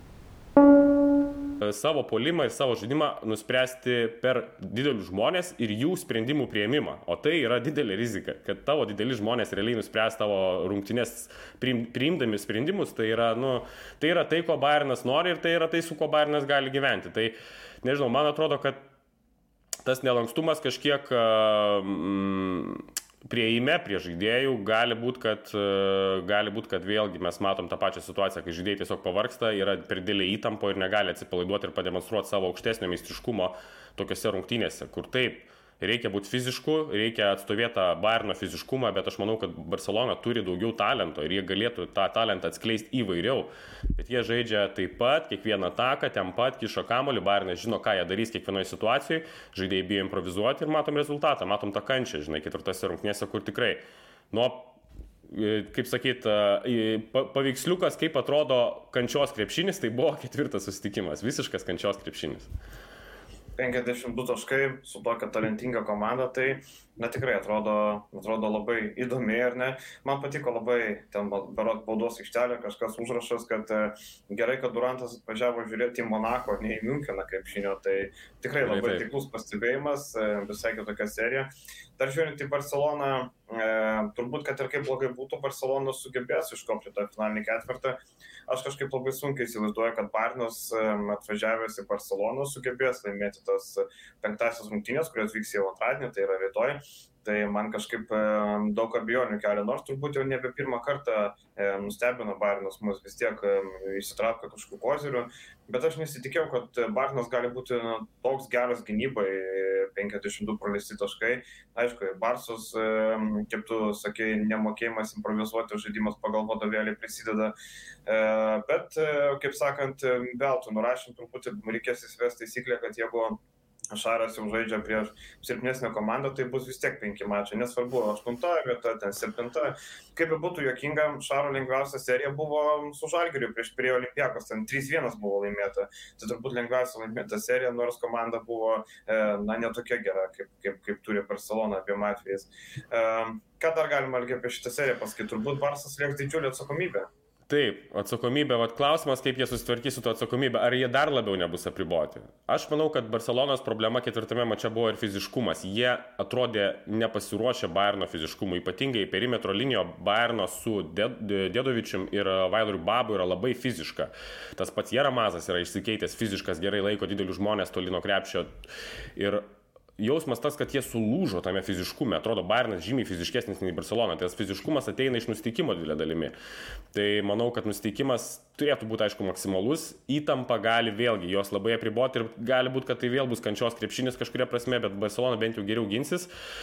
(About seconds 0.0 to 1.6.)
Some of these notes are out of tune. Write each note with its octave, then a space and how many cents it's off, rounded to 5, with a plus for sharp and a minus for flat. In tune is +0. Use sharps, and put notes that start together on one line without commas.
C#4 +45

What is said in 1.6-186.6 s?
savo polimą ir savo žaidimą nuspręsti per didelius žmonės ir jų sprendimų prieimimą. O tai yra didelė rizika, kad tavo dideli žmonės realiai nuspręs tavo rungtynės priim, priimdami sprendimus. Tai yra, nu, tai yra tai, ko Bayernas nori ir tai yra tai, su kuo Bayernas gali gyventi. Tai nežinau, man atrodo, kad tas nelankstumas kažkiek mm, prieime prie žaidėjų gali būti, kad, gali būt, kad vėlgi mes matom tą pačią situaciją, kai žaidėjai tiesiog pavarksta, yra per dėlį įtampo ir negali atsipalaiduoti ir pademonstruoti savo aukštesnio meistriškumo tokiuose rungtynėse, kur taip reikia būti fizišku, reikia atstovėti tą Bayerno fiziškumą, bet aš manau, kad Barcelona turi daugiau talento ir jie galėtų tą talentą atskleisti įvairiau. Bet jie žaidžia taip pat, kiekvieną taką, ten pat kiša kamolį, Bayernas žino, ką jie darys kiekvienoje situacijoje, žaidėjai bijo improvizuoti ir matom rezultatą, matom tą kančią, žinai, ketvirtose rungtynėse, kur tikrai nuo e, kaip sakyt, e, paveiksliukas, kaip atrodo kančios krepšinis, tai buvo ketvirtas susitikimas, visiškas kančios krepšinis. 52 taškai su tokia talentinga komanda, tai na tikrai atrodo, atrodo labai įdomi ir ne. Man patiko labai ten berot baudos aikštelė, kažkas užrašas, kad e, gerai, kad Durantas atvažiavo žiūrėti į Monako, ne į Müncheną kaip žinio, tai tikrai labai tiklus pastebėjimas, e, visai kitokia serija. Dar žiūrint į Barceloną, e, turbūt, kad ir kaip blogai būtų, Barcelona sugebės iškopti tą finalinį ketvirtą. Aš kažkaip labai sunkiai įsivaizduoju, kad Barnas e, atvažiavęs į Barceloną sugebės laimėti tas penktasias rungtynės, kurios vyks jau antradienį, tai yra rytoj. Tai man kažkaip e, daug abejonių kelia, nors turbūt jau nebe pirmą kartą e, nustebino Barinas mus vis tiek e, įsitraukė kažkokiu koziriu, bet aš nesitikėjau, kad Barinas gali būti toks geras gynybai, 52 praleisti taškai. Aišku, Barsos, kaip tu sakai, nemokėjimas improvizuoti žaidimas pagal vadovėlį prisideda, bet, kaip sakant, vėl tu nurašym truputį reikės įsivesti taisyklę, kad jeigu Šaras jau žaidžia prieš silpnesnę komandą, tai bus vis tiek penki mačai. Nesvarbu, aštunta vieta, ten septinta. Kaip be būtų jokinga, Šaro lengviausia serija buvo su Žalgiriu prieš prie Olimpiakos, ten 3-1 buvo laimėta. Tai turbūt lengviausia laimėta serija, nors komanda buvo, e, na, netokia gera, kaip, kaip, kaip turi Barcelona abiem atvejais. E, ką dar galima apie šitą seriją pasakyti? Turbūt Barsas lieks didžiulį atsakomybę. Taip, atsakomybė, vad klausimas, kaip jie susitvarkys su to atsakomybė, ar jie dar labiau nebus apriboti. Aš manau, kad Barcelonos problema ketvirtame mače buvo ir fiziškumas. Jie atrodė nepasiruošę Bayerno fiziškumui, ypatingai perimetro linijo Bayerno su Dėdovičium ir Vailuriu Babu yra labai fiziška. Tas pats Jeramazas yra išsikeitęs fiziškas, gerai laiko didelius žmonės tolino krepšio. Ir jausmas tas, kad jie sulūžo tame fiziškume. Atrodo, Bayernas žymiai fiziškesnis nei Barcelona. Tai tas fiziškumas ateina iš nusteikimo didelė dalimi. Tai manau, kad nusteikimas turėtų būti, aišku, maksimalus. Įtampa gali vėlgi jos labai apriboti ir gali būti, kad tai vėl bus kančios krepšinis kažkuria prasme, bet Barcelona bent jau geriau ginsis.